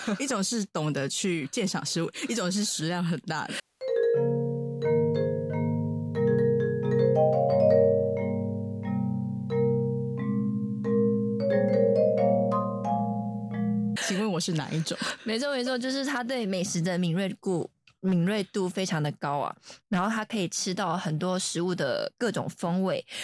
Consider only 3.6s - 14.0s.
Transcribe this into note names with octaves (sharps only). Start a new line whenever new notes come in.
C5
A#4
G#4
A#4
C#3 F3 A#3
G#2 D#3 A#3 A#4
G#4 C5
G#2 D#3 A#3
C3 G3 A#3 A#4
G#4
A#4
G#4
C3 G3 A#3 G#4
A#4
G#4 C5
D#5 G5
C#5 F5
G#2 G3 A#3 C#5
D#5
A#4 C#5
G#2 G3 A#3
C3 G3 A#3
C3 G3 A#3 A#4
A#2 G#3 C4
A#2 G#3 C4 A#4
C#5
A#2 G3 A#3 G#4 C5
C5
A#4 C#5
C5 D#5
A#2 G3 A#3 C#5 F5
C6 D#6
A#2 F3 G#3 F5 G#5
A#2 F3 G#3